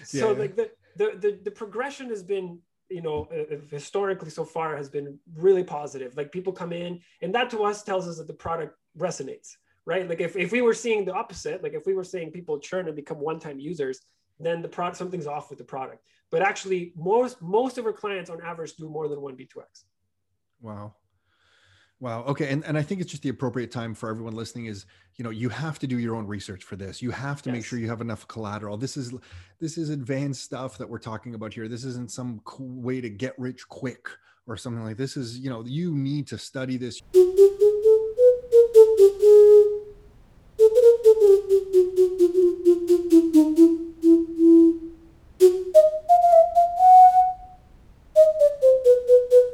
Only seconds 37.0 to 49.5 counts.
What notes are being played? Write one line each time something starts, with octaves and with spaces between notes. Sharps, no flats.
F#4
G4
G#4
A4
B4
A#4
A4
G4
G#4
A4
B4
A#4
A4
G#4
G4
G4
F#4
F#4
F4
F#4
F4
F4
F4
E4
D#4
E4
E4
E4
F#4
D#5
F5
F5
E5
F5
F#5
D#5
D5
C5
B4
B4
B4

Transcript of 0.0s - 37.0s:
Yeah. So like the, the the the progression has been you know uh, uh, historically so far has been really positive. Like people come in and that to us tells us that the product resonates right? Like if, if we were seeing the opposite like if we were seeing people churn and become one-time users then the product something's off with the product. But actually most most of our clients on average do more than one b2x wow Wow. Okay. And, and I think it's just the appropriate time for everyone listening is, you know, you have to do your own research for this. You have to yes. make sure you have enough collateral. This is, this is advanced stuff that we're talking about here. This isn't some cool way to get rich quick or something like this is you know you need to study this.